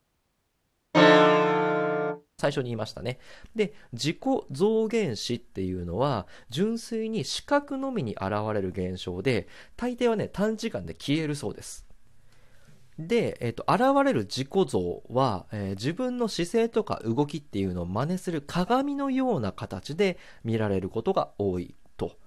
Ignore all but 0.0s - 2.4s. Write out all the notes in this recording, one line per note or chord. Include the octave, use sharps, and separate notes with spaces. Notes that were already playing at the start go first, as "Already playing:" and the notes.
D3 F3 D#4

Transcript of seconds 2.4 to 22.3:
最初に言いましたね。で、自己増減子っていうのは、純粋に視覚のみに現れる現象で、大抵はね、短時間で消えるそうです。で、えっ、ー、と、現れる自己像は、えー、自分の姿勢とか動きっていうのを真似する鏡のような形で見られることが多いと。